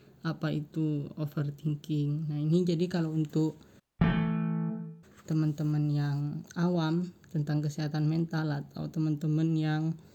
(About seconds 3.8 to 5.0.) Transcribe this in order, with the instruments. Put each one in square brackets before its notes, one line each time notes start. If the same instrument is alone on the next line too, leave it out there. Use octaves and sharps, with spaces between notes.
[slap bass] E3 A3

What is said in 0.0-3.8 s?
apa itu overthinking. Nah, ini jadi kalau untuk